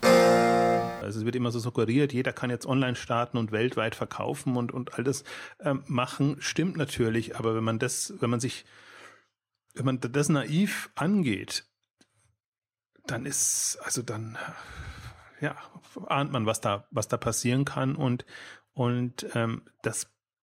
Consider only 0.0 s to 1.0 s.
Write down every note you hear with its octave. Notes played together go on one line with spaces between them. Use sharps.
A#2 F3 C4 F4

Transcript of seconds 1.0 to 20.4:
Also es wird immer so suggeriert, jeder kann jetzt online starten und weltweit verkaufen und, und all das ähm, machen. Stimmt natürlich, aber wenn man das, wenn man sich, wenn man das naiv angeht, dann ist, also dann, ja, ahnt man, was da, was da passieren kann und, und ähm, das